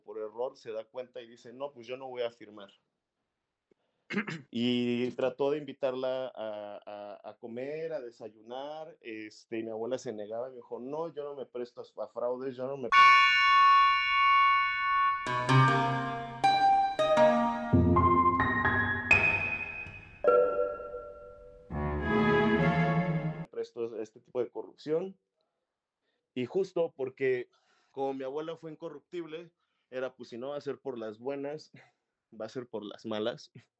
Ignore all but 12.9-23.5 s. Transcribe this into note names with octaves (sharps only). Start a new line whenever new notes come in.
C#6 F#6 A6 C#7 D7 F7
B2
C3
A#3
G5
D#5
A#3
F2
C6
A#6
G#6
D#7
B4 D5
D2
D#2 B2 A3 E4 G#4
E3 F3 A4 C#5 F5
D#3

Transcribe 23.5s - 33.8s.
presto a este tipo de corrupción. Y justo porque como mi abuela fue incorruptible, era pues si no va a ser por las buenas, va a ser por las malas.